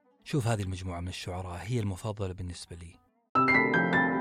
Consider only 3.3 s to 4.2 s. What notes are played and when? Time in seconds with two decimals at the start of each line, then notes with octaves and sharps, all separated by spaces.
3.35 C3 E6
3.48 C7
3.54 A3 B6
3.74 F3 G6
3.93 C2 A6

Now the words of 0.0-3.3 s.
شوف هذه المجموعة من الشعراء هي المفضلة بالنسبة لي.